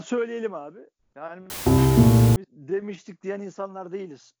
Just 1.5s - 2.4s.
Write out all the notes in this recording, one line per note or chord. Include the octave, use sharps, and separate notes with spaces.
C2
A#2 A3